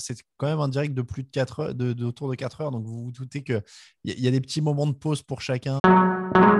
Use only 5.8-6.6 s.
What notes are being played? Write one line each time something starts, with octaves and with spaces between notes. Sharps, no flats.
F#3
F#3
G#3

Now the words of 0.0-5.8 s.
quand même un direct de plus de 4 heures, de, autour de 4 heures. Donc vous vous doutez qu'il y, y, a des petits moments de pause pour chacun.